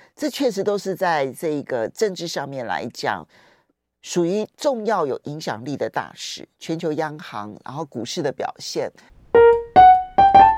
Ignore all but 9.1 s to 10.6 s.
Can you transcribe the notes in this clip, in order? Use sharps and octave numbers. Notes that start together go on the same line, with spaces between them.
A#4
F#5
G5
G5
A5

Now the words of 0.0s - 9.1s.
这确实都是在这个政治上面来讲。属于重要有影响力的大事，全球央行，然后股市的表现，